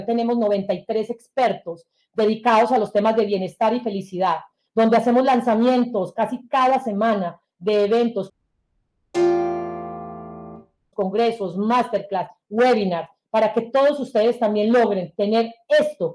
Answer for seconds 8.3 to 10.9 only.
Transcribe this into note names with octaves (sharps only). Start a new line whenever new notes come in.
E2 A2 F4 G4 F5 G5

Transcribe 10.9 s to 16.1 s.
congresos, masterclass, webinars, para que todos ustedes también logren tener esto